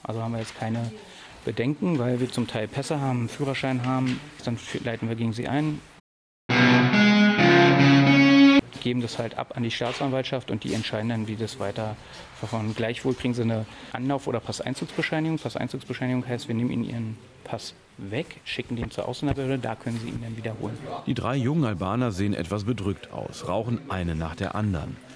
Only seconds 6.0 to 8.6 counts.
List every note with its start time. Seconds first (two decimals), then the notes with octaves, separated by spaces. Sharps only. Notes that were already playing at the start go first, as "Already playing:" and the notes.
6.50 C2 B2
6.93 G#3
7.38 C#3 F3
7.79 C#3
8.07 C#4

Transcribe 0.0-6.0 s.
Also haben wir jetzt keine Bedenken, weil wir zum Teil Pässe haben, Führerschein haben. Dann leiten wir gegen sie ein,